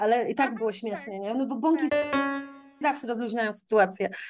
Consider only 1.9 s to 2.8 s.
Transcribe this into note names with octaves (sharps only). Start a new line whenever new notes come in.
D4
D4
C#4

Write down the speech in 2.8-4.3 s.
zawsze rozluźniają sytuację.